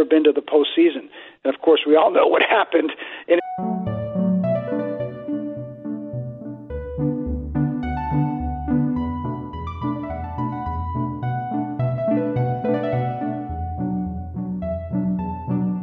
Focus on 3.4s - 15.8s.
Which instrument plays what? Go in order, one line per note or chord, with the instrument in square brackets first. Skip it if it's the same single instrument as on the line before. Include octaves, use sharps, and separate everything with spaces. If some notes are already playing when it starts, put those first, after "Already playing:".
Already playing: [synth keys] F#5
F#3 A3
A2 D5
F#3 A3
B2 E5
D5
A3 D4 B4
D5
B2 D5
A3 D4
B2
A3 D4
B2
A3 D4
D2 B4
D3 B3 D4
D2
D3 B3 D4
D2 F#5
A5
D3 B3 D4 F#5
D2
D3 B3 D4
E2 B5
B2 A3 D4
E2 B5
D6
B2 A3 D4 B5
D5
E5
E2 F#5
A5
B2 A3 D4 B5
F#5
E2 B5
B2 A3 D4
B2 F#5
A3 D4
B2 E5
E5
A3 D4
B4
B2 F#5
A3 D4 B4
D5
E5
B2 F#5
A3 D4
E2
B2 F#3 D4
E2
B2 F#3 D4
E2 E5
B2 F#3 D4
E2 A5
B2 F#3 D4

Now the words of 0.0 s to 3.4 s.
been to the postseason, and of course, we all know what happened in